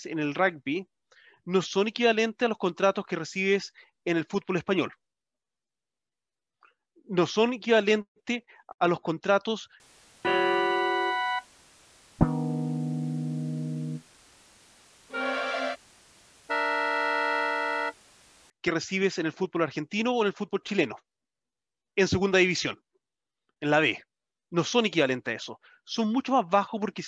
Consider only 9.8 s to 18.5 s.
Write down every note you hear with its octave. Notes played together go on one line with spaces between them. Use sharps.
F4 G4 C#5 F#5 B5
D#3 B3 D4
C4 A#4 C#5 D5 E5 F5 G5
D4 A#4 E5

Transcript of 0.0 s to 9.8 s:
en el rugby no son equivalentes a los contratos que recibes en el fútbol español. No son equivalentes a los contratos